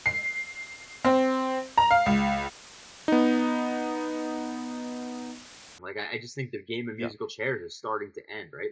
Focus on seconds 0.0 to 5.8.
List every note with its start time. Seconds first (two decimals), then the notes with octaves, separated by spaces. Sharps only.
0.06 C7
1.05 C4
1.78 A#5
1.91 F5
2.06 C#2
3.08 B3 D#4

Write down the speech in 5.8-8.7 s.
Like I, I just think the game of Yeah. musical chairs is starting to end, right?